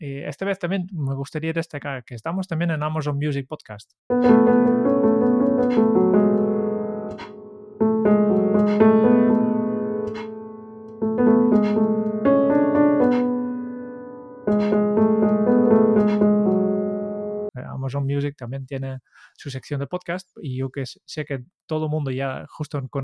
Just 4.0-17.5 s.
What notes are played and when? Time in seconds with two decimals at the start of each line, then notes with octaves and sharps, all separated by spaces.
4.10 B3
4.24 B3
4.29 A3
4.47 B3
4.66 B3
4.85 C#4
5.03 A3
5.21 B3
5.40 C#4
5.58 B3
5.77 A3
5.95 F#3
6.13 G#3
7.81 A3
8.05 G#3
8.30 F#3
8.54 G#3
8.80 A3
9.04 B3
9.30 A3
11.02 A3
11.18 B3
11.26 A3
11.52 G#3
11.76 A3
12.25 C#4
12.50 D4
12.75 D4
13.00 B3
14.47 G#3
14.72 G#3
14.97 A3
15.22 G#3
15.46 B3
15.65 B3
15.71 A3
15.96 G#3
16.21 G#3
16.46 F#3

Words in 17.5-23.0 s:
Eh, Amazon Music también tiene su sección de podcast y yo que sé que todo el mundo ya justo con